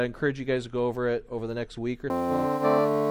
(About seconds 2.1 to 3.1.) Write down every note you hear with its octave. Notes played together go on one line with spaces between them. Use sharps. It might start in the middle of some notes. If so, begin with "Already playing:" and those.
Already playing: F2 C4
D3
A3 D5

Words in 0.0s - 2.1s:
encourage you guys to go over it over the next week or